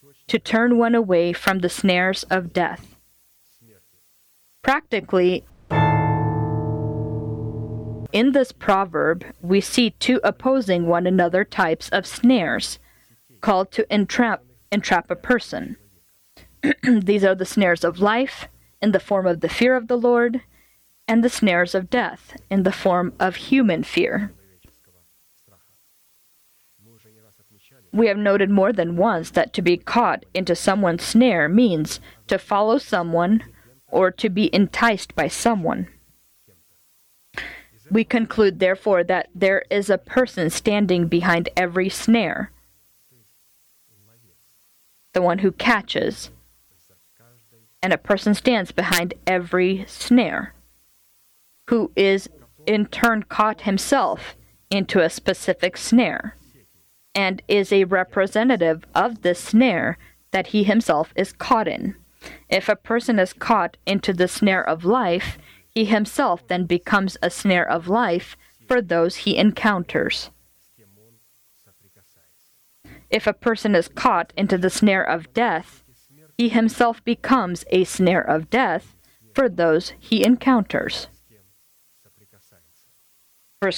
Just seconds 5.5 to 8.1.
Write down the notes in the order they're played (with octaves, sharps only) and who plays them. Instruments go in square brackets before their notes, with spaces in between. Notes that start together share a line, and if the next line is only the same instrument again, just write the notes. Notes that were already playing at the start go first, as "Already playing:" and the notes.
[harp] D#1 A2 A5 A6 C7 C#7